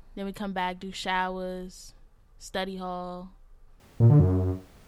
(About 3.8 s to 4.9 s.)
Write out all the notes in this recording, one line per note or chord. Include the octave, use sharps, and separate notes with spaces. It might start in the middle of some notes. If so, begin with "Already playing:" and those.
A#2
D3
F#2